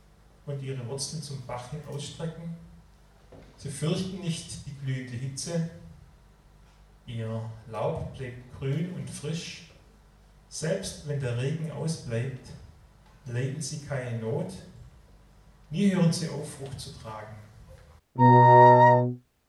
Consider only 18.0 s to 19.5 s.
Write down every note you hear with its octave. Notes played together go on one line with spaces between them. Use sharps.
B2 A#5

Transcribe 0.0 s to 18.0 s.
und ihre Wurzeln zum Bach hin ausstrecken. Sie fürchten nicht die glühende Hitze. Ihr Laub bleibt grün und frisch. Selbst wenn der Regen ausbleibt, leiden sie keine Not. Nie hören sie auf, Frucht zu tragen.